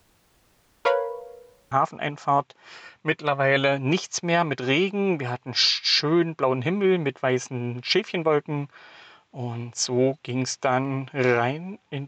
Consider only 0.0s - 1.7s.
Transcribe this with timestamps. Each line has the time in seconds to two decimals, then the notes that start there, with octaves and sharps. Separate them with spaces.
0.85 A#4 B4 C#5 F5 B5